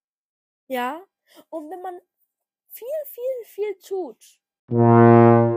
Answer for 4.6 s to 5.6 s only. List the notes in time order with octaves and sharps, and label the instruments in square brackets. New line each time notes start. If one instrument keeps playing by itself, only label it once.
[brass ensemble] A#2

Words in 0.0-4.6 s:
Ja? Und wenn man viel, viel, viel tut,